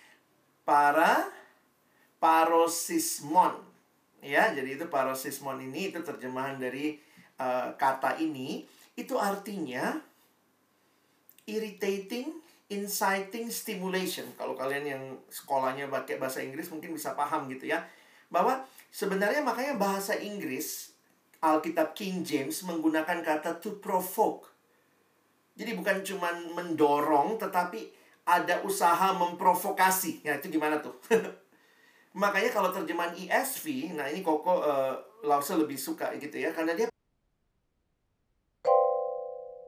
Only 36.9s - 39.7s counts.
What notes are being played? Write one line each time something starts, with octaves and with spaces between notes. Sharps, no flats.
B4 C5 D5 F5 G5 C6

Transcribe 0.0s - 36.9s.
Para parosismon. Ya, jadi itu parosismon ini itu terjemahan dari uh, kata ini. Itu artinya irritating, inciting, stimulation. Kalau kalian yang sekolahnya pakai bahasa Inggris mungkin bisa paham gitu ya. Bahwa Sebenarnya makanya bahasa Inggris Alkitab King James menggunakan kata to provoke. Jadi bukan cuma mendorong tetapi ada usaha memprovokasi. Ya, itu gimana tuh? Makanya kalau terjemahan ESV, nah ini Koko uh, Lause lebih suka gitu ya, karena dia